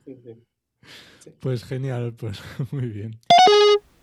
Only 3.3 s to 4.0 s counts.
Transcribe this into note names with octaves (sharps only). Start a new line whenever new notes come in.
F5
F#5
G#4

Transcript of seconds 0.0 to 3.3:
Sí, sí. Pues genial, pues muy bien.